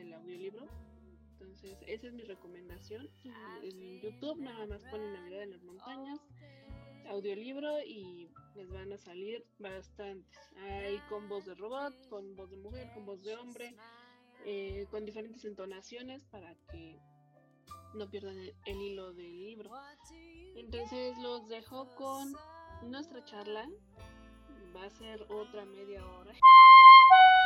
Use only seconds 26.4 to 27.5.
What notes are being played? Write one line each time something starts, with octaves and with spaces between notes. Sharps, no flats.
C6
F#5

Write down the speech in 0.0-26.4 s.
el audiolibro. Entonces, esa es mi recomendación. En YouTube nada más ponen Navidad en las montañas, audiolibro y les van a salir bastantes. Hay con voz de robot, con voz de mujer, con voz de hombre, eh, con diferentes entonaciones para que no pierdan el, hilo del libro. Entonces los dejo con nuestra charla. Va a ser otra media hora,